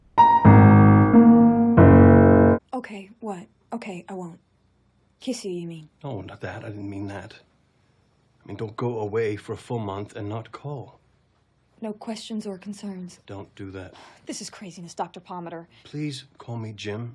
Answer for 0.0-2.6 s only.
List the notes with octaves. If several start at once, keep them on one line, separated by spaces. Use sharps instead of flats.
A#5
G#1
A#3
F#1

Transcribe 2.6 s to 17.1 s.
Okay, what? Okay, I won't. Kiss you, you mean? No, not that. I didn't mean that. I mean, don't go away for a full month and not call. No questions or concerns. Don't do that. This is craziness, Dr. Palmater. Please call me Jim.